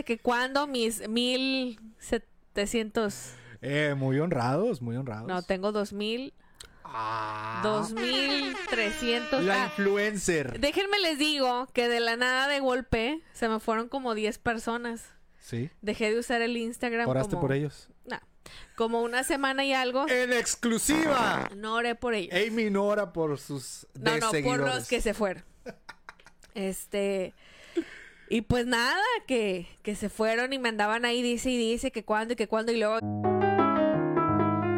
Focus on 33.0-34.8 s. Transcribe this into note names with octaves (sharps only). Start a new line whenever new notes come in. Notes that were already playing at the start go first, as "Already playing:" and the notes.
Already playing: G#2
G#3 F#4
G4
C#4 E4
D#4
D#3 F4
E4
G#2
E4
F4